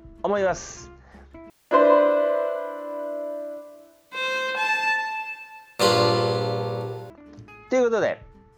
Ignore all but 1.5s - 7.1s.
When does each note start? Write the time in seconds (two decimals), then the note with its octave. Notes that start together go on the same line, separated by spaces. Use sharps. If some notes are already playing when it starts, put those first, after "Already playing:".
1.71 D4 E4 B4 C5
4.14 C5
4.57 A5
5.80 A#1 G2 F4 B5